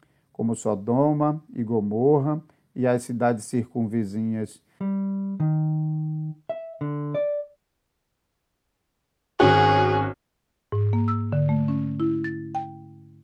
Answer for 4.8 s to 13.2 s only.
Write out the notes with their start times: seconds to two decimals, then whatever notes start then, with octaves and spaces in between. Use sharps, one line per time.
4.81 G3
5.40 D#3
6.49 E5
6.81 D3
7.15 D5
9.40 G#1 C#4 F#4 G#4
10.72 G#2
10.93 A#3
11.08 E6
11.32 D3
11.49 A3
11.68 C#4
12.00 E4
12.24 A6
12.55 G5